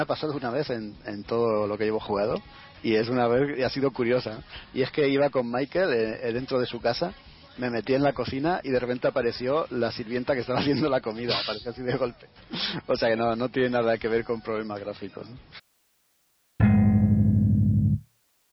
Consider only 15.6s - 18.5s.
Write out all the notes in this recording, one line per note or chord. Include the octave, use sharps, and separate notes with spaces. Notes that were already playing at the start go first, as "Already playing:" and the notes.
D1 G1 G#3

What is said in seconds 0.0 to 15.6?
ha pasado una vez en, en todo lo que llevo jugado. Y es una vez ha sido curiosa. Y es que iba con Michael eh, eh, dentro de su casa, me metí en la cocina y de repente apareció la sirvienta que estaba haciendo la comida. Apareció así de golpe. O sea que no, no tiene nada que ver con problemas gráficos.